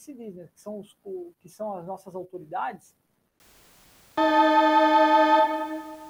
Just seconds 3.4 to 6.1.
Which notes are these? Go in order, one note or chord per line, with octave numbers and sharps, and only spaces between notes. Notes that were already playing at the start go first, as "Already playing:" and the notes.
D#4 A5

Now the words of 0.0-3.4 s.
civis, né? que, são os, que são as nossas autoridades